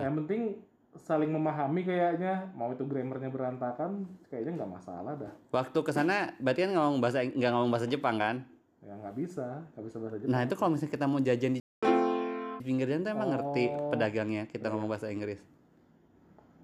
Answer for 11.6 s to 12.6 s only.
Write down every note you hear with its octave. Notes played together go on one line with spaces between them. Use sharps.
A3 C4 F4